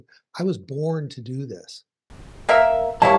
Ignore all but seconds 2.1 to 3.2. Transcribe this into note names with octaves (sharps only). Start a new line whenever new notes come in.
A#3 A#4 E5
G3 A#3 E4 C#5 A5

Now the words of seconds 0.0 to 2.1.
I was born to do this.